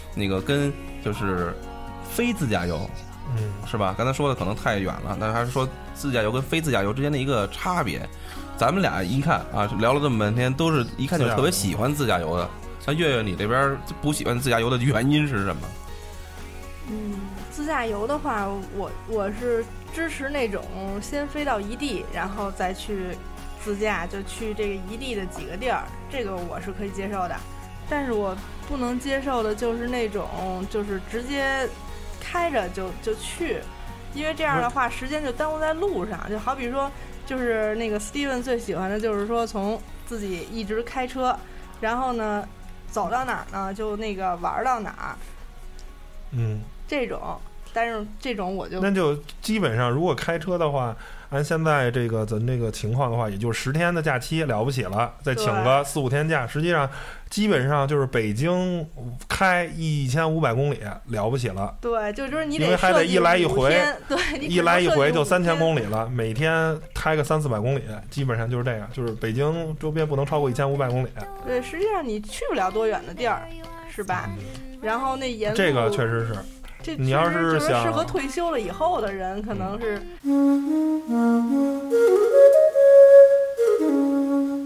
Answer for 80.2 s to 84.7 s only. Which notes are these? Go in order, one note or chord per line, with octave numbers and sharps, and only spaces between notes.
C#4
D#4
A#3
C#4
A#4
F#4
G#4
A#4
C#5
D#5
C#5
A#4
G#4
D#4
C#4